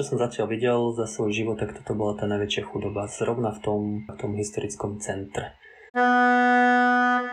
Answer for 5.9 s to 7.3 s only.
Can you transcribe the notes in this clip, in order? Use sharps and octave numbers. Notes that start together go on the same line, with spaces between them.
B3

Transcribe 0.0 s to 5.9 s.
som zatiaľ videl za svoj život, tak toto bola tá najväčšia chudoba. Zrovna v tom, v tom historickom centre